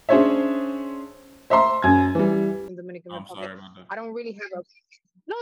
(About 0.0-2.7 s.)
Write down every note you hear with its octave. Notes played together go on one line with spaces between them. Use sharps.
C#4 D4 G#4 C5 C#5 E5
C5 E5 A#5 C6
F#2 G#6
E3 G3